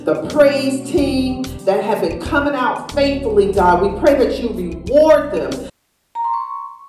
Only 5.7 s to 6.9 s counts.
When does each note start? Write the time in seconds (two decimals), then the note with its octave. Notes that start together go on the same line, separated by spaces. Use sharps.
6.15 A#5
6.24 C6
6.34 C#6